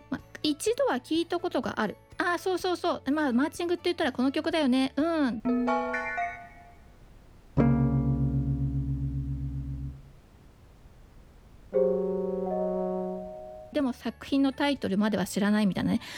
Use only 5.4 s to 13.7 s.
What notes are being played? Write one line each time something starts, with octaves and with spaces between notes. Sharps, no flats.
B3 A#4
B4 E5 G#5 A5 C#6 F6
F#6 A6 A#6 C7 D7
F5 C#7
C2 C#3 G#3 A#3
F#3 G4 G#4 C5
D#5 F#5